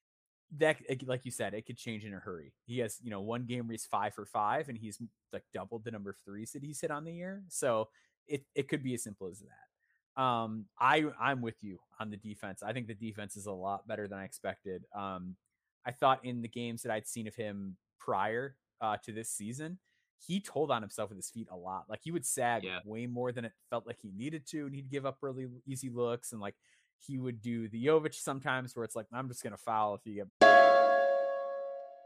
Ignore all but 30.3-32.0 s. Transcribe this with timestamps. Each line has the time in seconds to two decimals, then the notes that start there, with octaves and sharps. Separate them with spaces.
30.41 C#5 E5 F5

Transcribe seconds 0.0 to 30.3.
that like you said, it could change in a hurry. He has, you know, one game where he's five for five and he's like doubled the number of threes that he's hit on the year. So it it could be as simple as that. Um, I I'm with you on the defense. I think the defense is a lot better than I expected. Um, I thought in the games that I'd seen of him prior uh, to this season, he told on himself with his feet a lot. Like he would sag Yeah. way more than it felt like he needed to, and he'd give up really easy looks and like he would do the Jovic sometimes, where it's like I'm just gonna foul if you